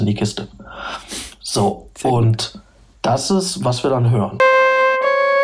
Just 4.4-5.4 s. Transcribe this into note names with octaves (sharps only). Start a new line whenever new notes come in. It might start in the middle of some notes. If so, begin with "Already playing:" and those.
Already playing: C5
C#5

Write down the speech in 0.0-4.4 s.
in die Kiste. So, und das ist, was wir dann hören.